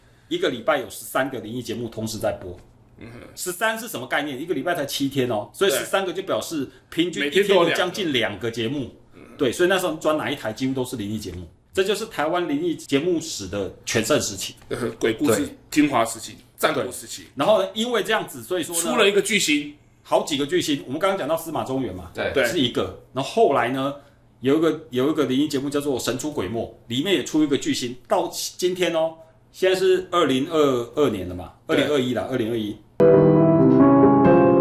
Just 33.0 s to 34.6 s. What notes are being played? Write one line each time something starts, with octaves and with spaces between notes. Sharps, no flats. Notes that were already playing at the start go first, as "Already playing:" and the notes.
Already playing: D#3 G3 B3 E4 B4
D#3
E4
C3
C#4
G#3
F3 C5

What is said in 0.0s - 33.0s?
一个礼拜有十三个灵异节目同时在播。十三是什么概念？一个礼拜才七天哦，所以十三个就表示平均每一天有将近两个节目。对，所以那时候转哪一台几乎都是灵异节目，这就是台湾灵异节目史的全盛时期。呃 鬼故事精华时期、战国时期，然后呢，因为这样子，所以说出了一个巨星，好几个巨星。我们刚刚讲到司马中原嘛，对对是一个。然后后来呢，有一个有一个灵异节目叫做《神出鬼没》，里面也出一个巨星。到今天哦，现在是二零二二年了嘛，二零二一啦，二零二一